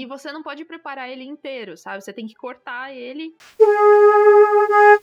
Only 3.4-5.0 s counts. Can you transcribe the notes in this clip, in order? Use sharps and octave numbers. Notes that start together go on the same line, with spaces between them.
A4
G#4
G#4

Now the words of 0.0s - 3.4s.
E você não pode preparar ele inteiro, sabe? Você tem que cortar ele.